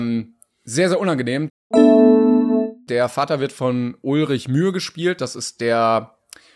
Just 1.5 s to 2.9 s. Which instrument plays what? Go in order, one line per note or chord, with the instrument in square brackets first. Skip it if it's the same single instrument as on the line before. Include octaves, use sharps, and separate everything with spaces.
[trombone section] A3 [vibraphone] B3 [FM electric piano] D4 A4 E5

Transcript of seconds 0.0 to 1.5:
Ähm, sehr sehr unangenehm.